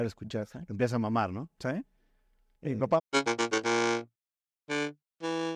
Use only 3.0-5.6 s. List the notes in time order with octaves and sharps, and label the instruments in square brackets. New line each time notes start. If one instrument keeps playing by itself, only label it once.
[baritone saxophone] C#3
A#2
A#2
A2
A#2
D3
E3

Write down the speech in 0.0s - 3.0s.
escuchar, empieza a mamar, ¿no? Sí. Mi papá